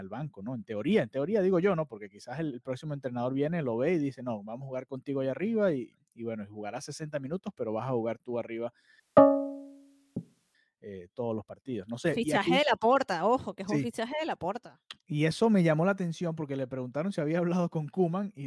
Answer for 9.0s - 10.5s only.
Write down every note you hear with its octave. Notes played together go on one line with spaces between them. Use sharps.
C#4 D5 D#5